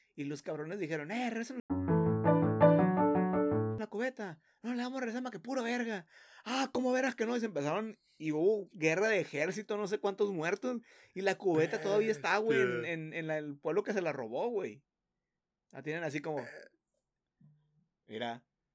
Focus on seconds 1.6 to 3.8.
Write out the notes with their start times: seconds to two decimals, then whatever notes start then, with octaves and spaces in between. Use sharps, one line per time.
1.70 F#2
1.88 E3 A3
2.06 A2
2.24 E3 D4 B4 D5
2.42 A2
2.61 E3 D4 B4 D5
2.79 F#3
2.97 D4 A4
3.15 F#3
3.33 D4 A4
3.51 A2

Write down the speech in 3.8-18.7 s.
la cubeta, no le vamos a regresar más que pura verga. Ah, ¿cómo verás que no? Y se empezaron, y hubo guerra de ejército, no sé cuántos muertos, y la cubeta todavía está, güey, en, en- en la- el pueblo que se la robó, güey. La tienen así como, mira,